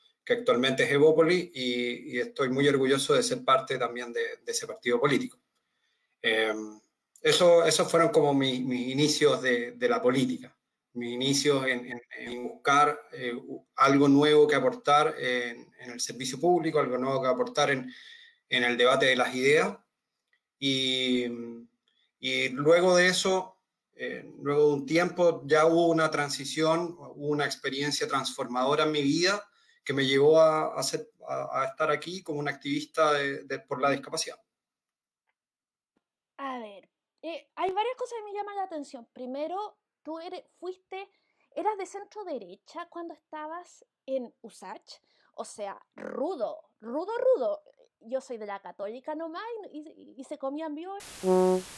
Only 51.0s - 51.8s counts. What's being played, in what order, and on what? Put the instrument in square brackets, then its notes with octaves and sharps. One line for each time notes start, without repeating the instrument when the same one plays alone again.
[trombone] F#3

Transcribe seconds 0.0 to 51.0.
que actualmente es Evópoli y, estoy muy orgulloso de ser parte también de, de ese partido político. Eh, eso, esos fueron como mis, mis inicios de, de la política mis inicios en, buscar eh, algo nuevo que aportar en, el servicio público, algo nuevo que aportar en, el debate de las ideas. Y, luego de eso, eh, luego de un tiempo, ya hubo una transición, hubo una experiencia transformadora en mi vida que me llevó a, a, estar aquí como un activista por la discapacidad. A ver, eh, hay varias cosas que me llaman la atención. Primero, tú fuiste, eras de centro derecha cuando estabas en USACH, o sea, rudo, rudo, rudo. Yo soy de la católica nomás y, y, se comían vivos